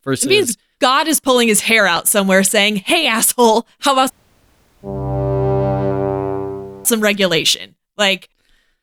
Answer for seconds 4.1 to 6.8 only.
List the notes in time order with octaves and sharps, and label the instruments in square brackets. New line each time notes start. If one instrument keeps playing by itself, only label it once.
[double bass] C2 [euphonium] G2 [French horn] G3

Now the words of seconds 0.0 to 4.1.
Versus, It means God is pulling his hair out somewhere saying, Hey, asshole, how about